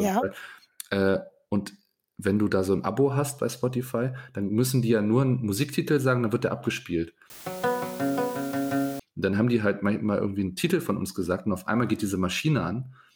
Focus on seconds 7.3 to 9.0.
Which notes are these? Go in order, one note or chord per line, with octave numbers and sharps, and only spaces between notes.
F#3
B3
F#3
C#3
B3
C#3
C#3
C#3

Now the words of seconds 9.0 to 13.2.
Und dann haben die halt mal, mal irgendwie einen Titel von uns gesagt und auf einmal geht diese Maschine an